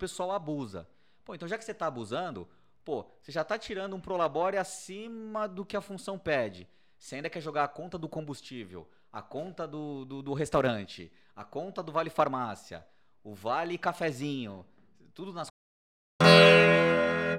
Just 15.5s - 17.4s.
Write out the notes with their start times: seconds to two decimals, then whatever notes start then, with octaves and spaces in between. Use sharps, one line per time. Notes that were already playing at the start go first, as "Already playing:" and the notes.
16.20 E2 G#3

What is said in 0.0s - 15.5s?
pessoal abusa. Pô, então já que você está abusando, pô, você já está tirando um prolabore acima do que a função pede. Você ainda quer jogar a conta do combustível, a conta do, do, do restaurante, a conta do vale farmácia, o vale cafezinho, tudo nas